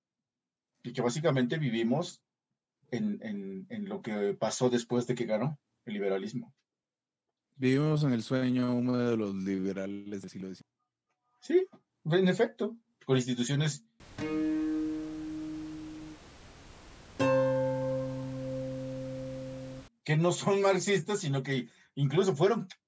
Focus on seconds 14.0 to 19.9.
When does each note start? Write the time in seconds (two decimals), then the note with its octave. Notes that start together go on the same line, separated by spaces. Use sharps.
14.18 D#3 D#4
17.19 C3 C5 A5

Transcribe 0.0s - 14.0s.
Y que básicamente vivimos en, en- en lo que pasó después de que ganó el liberalismo. Vivimos en el sueño húmedo de los liberales del siglo XIX. Sí, en efecto, con instituciones